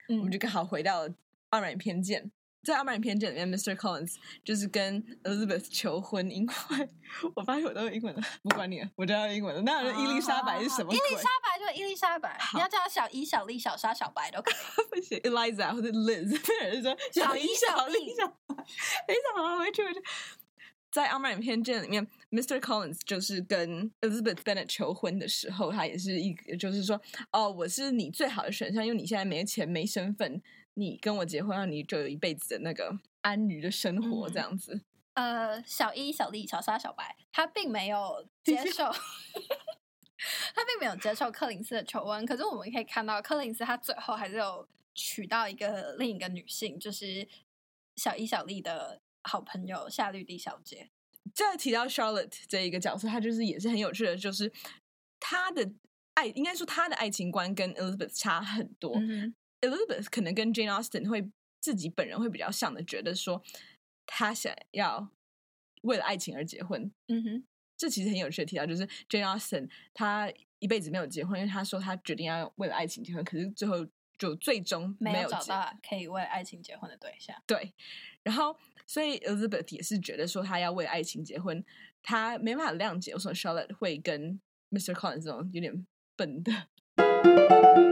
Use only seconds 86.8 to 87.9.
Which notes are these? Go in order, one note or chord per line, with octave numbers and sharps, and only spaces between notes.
G#4 B4 F5
F4 F5
D5
A4 F#5
F#5
F4